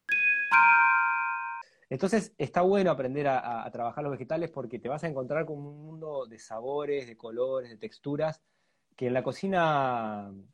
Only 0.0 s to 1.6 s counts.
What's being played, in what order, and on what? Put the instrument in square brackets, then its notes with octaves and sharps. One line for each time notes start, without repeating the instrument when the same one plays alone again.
[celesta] G#6 D#7
A#5 C6 F6 G6 D7 D#7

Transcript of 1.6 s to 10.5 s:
Entonces está bueno aprender a, trabajar los vegetales porque te vas a encontrar con un mundo de sabores, de colores, de texturas, que en la cocina